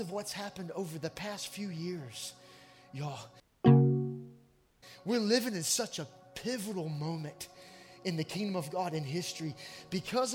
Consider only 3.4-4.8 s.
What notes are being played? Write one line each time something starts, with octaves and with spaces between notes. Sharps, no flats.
C#3 A#3 F#4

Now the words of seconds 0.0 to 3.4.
of what's happened over the past few years, y'all,